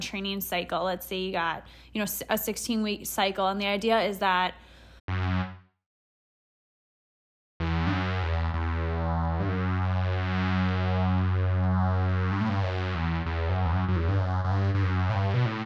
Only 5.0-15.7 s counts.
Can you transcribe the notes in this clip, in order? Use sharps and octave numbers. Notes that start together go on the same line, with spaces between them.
F#2
E2
G2
F#2
E2
E2
G2
F#2
G2
A2
G2
F#2
E2
E2
F#2
E2
F#2
F#2
E2
G2
F#2
F#2
G2
G2
F#2
A2
G2
B2
A2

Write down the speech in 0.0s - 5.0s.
training cycle. Let's say you got, you know, a 16 week cycle. And the idea is that